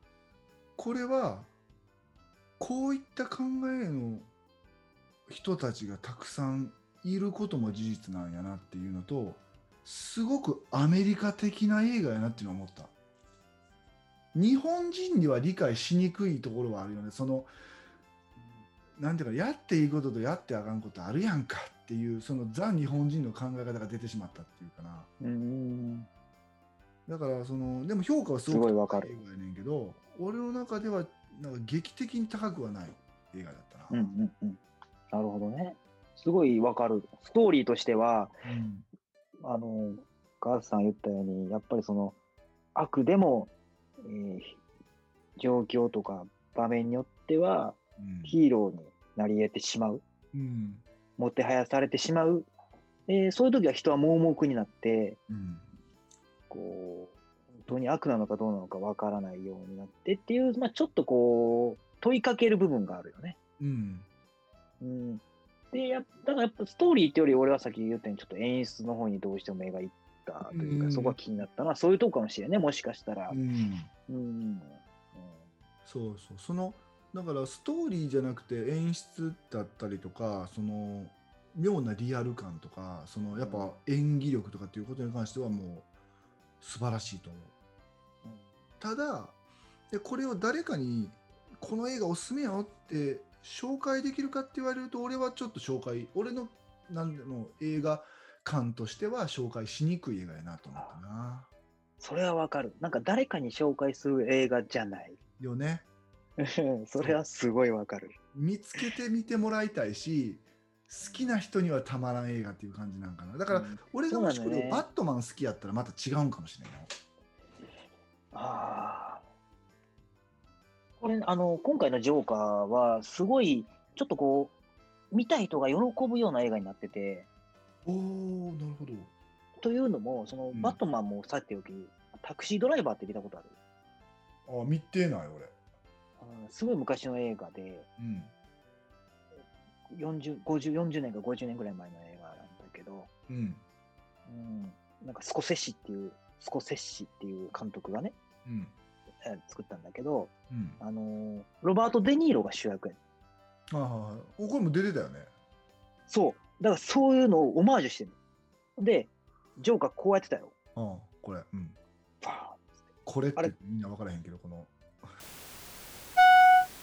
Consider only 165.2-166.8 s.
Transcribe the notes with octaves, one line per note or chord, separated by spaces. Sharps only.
F#5